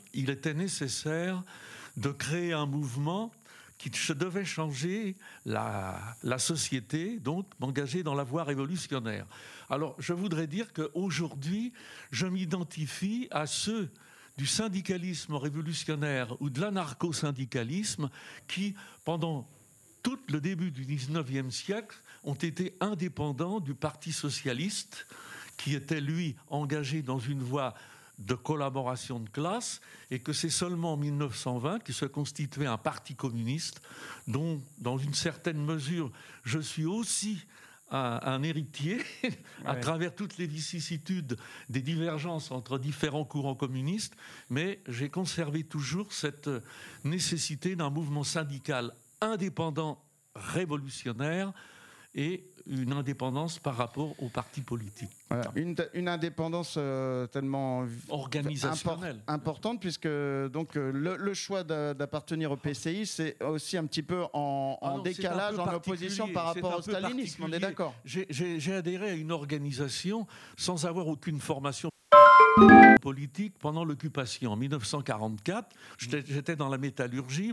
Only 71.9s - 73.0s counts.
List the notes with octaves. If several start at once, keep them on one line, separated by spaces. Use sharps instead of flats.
D5 C6 E6
F6
A4
A3 G4 D#6
G#3 C4 E4 G5 G#6
G6 B6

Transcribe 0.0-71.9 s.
il était nécessaire de créer un mouvement qui devait changer la, la société, donc m'engager dans la voie révolutionnaire. Alors, je voudrais dire qu'aujourd'hui, je m'identifie à ceux du syndicalisme révolutionnaire ou de l'anarcho-syndicalisme qui, pendant tout le début du 19e siècle, ont été indépendants du Parti socialiste, qui était, lui, engagé dans une voie de collaboration de classe, et que c'est seulement en 1920 qu'il se constituait un parti communiste, dont, dans une certaine mesure, je suis aussi un, un héritier, à Ouais. travers toutes les vicissitudes des divergences entre différents courants communistes, mais j'ai conservé toujours cette nécessité d'un mouvement syndical indépendant, révolutionnaire, et une indépendance par rapport aux partis politiques. Une, une, indépendance euh, tellement organisationnelle importante puisque donc euh, le, choix d'appartenir au PCI c'est aussi un petit peu en, ah décalage, en opposition par rapport au stalinisme. On est d'accord. J'ai adhéré à une organisation sans avoir aucune formation